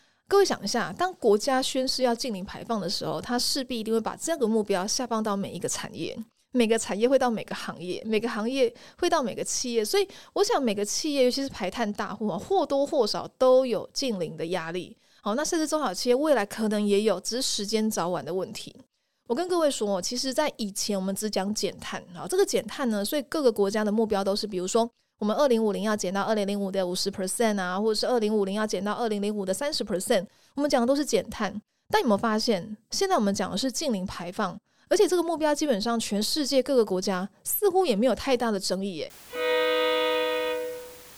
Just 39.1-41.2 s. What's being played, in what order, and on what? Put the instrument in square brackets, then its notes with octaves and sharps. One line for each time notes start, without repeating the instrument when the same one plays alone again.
[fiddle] D#4 B4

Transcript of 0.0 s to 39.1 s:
各位想一下，当国家宣誓要净零排放的时候，它势必一定会把这个目标下放到每一个产业，每个产业会到每个行业，每个行业会到每个企业。所以，我想每个企业，尤其是排碳大户啊，或多或少都有净零的压力。好，那甚至中小企业未来可能也有，只是时间早晚的问题。我跟各位说，其实，在以前我们只讲减碳啊，这个减碳呢，所以各个国家的目标都是，比如说。我们二零五零要减到二零零五的五十 percent 啊，或者是二零五零要减到二零零五的三十 percent，我们讲的都是减碳。但有没有发现，现在我们讲的是净零排放，而且这个目标基本上全世界各个国家似乎也没有太大的争议耶。